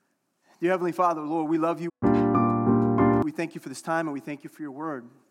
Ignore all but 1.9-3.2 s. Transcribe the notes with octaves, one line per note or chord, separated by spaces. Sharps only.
A#2 G3 D4 F4
A#2 G3 D4 F4 D6
A#2 G3 D4 F4
A#2 G3 D4 F4 C6